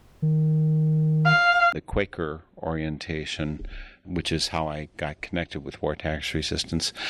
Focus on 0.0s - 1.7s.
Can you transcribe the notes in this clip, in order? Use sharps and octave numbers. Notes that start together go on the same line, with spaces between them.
D#3
F5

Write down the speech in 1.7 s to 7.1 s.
the Quaker orientation, which is how I got connected with war tax resistance.